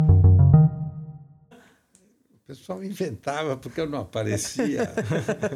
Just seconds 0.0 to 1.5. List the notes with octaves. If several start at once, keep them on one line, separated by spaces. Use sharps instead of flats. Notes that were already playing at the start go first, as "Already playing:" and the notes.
Already playing: D#3
F#2
F#2
C#3
D#3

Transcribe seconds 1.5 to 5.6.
Pessoal inventava porque eu não aparecia.